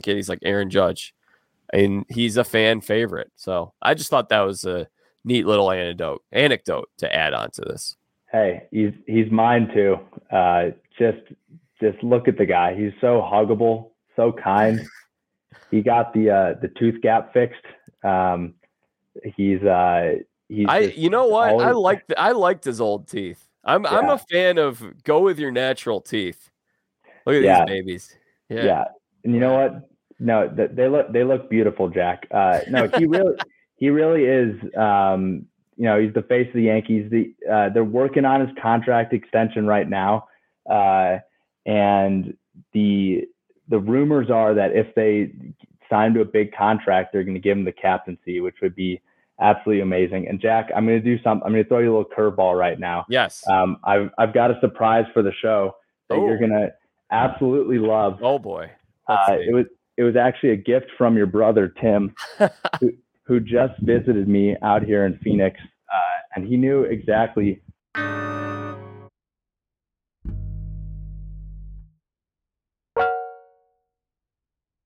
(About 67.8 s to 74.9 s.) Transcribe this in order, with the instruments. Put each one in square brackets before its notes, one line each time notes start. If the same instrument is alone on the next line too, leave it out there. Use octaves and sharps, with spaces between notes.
[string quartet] G#2 C#3 F#3 [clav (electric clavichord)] A3 D#4 [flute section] D4 D#6
[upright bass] G1 D#3
[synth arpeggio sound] A#4 C#5 F#5 F6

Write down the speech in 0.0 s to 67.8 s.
kid. He's like Aaron Judge, and he's a fan favorite. So I just thought that was a neat little anecdote anecdote to add on to this. Hey, he's he's mine too. Uh, just just look at the guy. He's so huggable, so kind. he got the uh, the tooth gap fixed. Um, he's uh, he's. I you know what always... I liked I liked his old teeth. I'm yeah. I'm a fan of go with your natural teeth. Look at yeah. these babies. Yeah. Yeah. And you know what? No, they look they look beautiful, Jack. Uh, no, he really he really is. Um, you know, he's the face of the Yankees. The uh, they're working on his contract extension right now, uh, and the the rumors are that if they sign to a big contract, they're going to give him the captaincy, which would be absolutely amazing. And Jack, I'm going to do something. I'm going to throw you a little curveball right now. Yes. Um, I've I've got a surprise for the show that oh. you're going to absolutely love. Oh boy. Uh, it was it was actually a gift from your brother Tim, who, who just visited me out here in Phoenix, uh, and he knew exactly